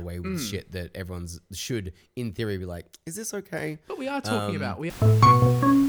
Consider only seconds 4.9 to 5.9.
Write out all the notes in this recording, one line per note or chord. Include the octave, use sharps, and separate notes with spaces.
A2
B2 C#6
B2
C#4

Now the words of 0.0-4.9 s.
away with shit that everyone's should, in theory, be like, is this okay? But we are Um, talking about we